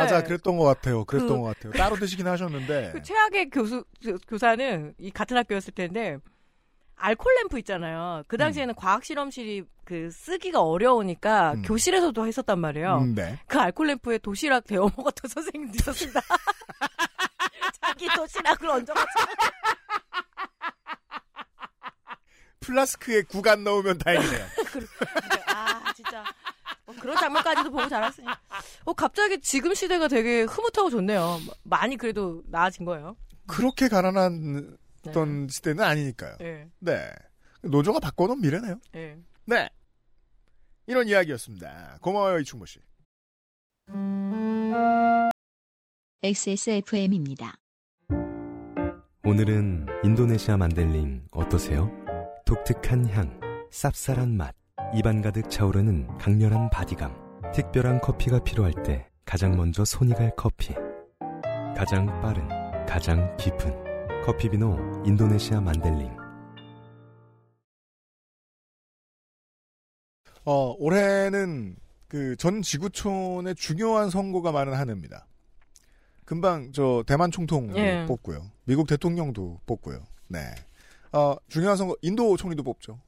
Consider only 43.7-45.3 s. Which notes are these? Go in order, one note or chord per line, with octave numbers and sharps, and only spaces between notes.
G3
A3
A#3 F5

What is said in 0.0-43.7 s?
맞아. 그랬던 것 같아요. 그랬던 그- 것 같아요. 따로 드시긴 하셨는데. 그 최악의 교수 교- 교사는 이 같은 학교였을 텐데 알콜 램프 있잖아요. 그 당시에는 과학 실험실이 그 쓰기가 어려우니까 음. 교실에서도 했었단 말이에요. 음, 네. 그 알콜 램프에 도시락 데워 먹었던 선생님도 있었습니다. 자기 도시락을 얹어가지고 플라스크에 구간 넣으면 다행이네요. 아 진짜 어, 그런 장면까지도 보고 자랐으니. 어 갑자기 지금 시대가 되게 흐뭇하고 좋네요. 많이 그래도 나아진 거예요. 그렇게 가난 했던 시대는 아니니까요. 예, 네. 노조가 바꿔놓은 미래네요. 예. 네. 이런 이야기였습니다. 고마워요, 이충모 씨.